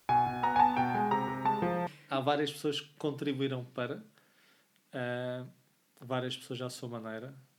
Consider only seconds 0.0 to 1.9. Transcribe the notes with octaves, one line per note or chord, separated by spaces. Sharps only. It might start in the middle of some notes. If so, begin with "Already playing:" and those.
B2 G#5
B2
B3 A#5
G#5
B3 A5
B2 G5
G#3 G#5
C3 A#5
C3
G#3 A5
F3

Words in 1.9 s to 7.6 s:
há várias pessoas que contribuíram para, ah, várias pessoas à sua maneira.